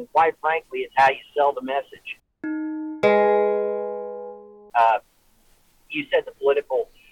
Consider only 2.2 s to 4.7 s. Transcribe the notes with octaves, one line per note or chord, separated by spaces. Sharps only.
D#4
G#3 B4 G#5